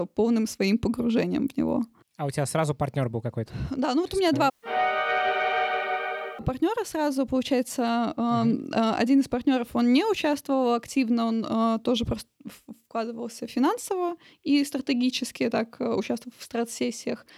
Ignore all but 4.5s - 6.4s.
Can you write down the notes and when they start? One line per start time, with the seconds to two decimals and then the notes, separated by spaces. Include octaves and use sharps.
4.66 G4 A#4 D5 D#5 F#5 G5